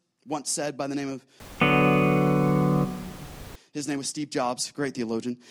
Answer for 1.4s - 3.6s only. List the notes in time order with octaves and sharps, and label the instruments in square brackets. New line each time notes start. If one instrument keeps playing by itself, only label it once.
[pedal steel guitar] D3 F#3 B3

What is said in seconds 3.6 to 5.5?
his name was Steve Jobs, great theologian.